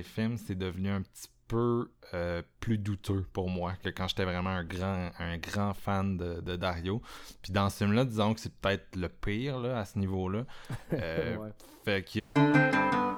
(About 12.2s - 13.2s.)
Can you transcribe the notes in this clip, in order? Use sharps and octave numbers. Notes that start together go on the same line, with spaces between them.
D3 D4
D3 C4
G2 C4
G2 B3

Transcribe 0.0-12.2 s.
films, c'est devenu un petit peu euh, plus douteux pour moi que quand j'étais vraiment un grand un grand fan de, de Dario. Puis dans ce film-là, disons que c'est peut-être le pire là, à ce niveau-là. Euh, fait qu'il